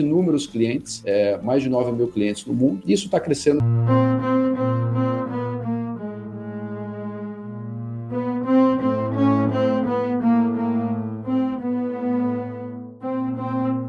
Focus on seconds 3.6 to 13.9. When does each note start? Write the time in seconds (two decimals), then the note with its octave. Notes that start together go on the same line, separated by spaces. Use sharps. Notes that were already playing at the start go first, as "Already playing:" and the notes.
Already playing: A#2
3.87 C4
4.22 C4
4.58 A#2 C4
4.94 C4
5.29 B3
5.64 A#3
5.98 A2 G#3
6.34 G#3
7.39 A#2
8.10 B3
8.45 C4
8.80 A2 C4
9.15 C#4
9.51 C4
9.86 B3
10.20 A2 A#3
10.56 A#3
11.27 C4
11.61 A2 B3
13.02 A#2 C4
13.37 C4